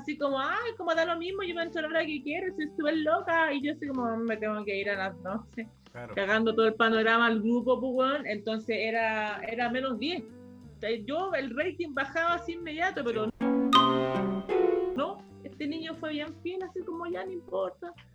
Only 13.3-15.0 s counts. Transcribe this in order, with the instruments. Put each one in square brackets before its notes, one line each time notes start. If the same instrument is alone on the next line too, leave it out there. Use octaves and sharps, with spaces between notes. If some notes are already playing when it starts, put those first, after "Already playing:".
[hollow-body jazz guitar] A#3 C#4 [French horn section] B3
[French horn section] C3 [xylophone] C6 D#6
[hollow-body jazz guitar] G3 F#4
[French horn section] F4 F#4 [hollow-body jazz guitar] G#4 A4 B4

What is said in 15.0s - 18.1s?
no, este niño fue bien fiel, así como ya no importa.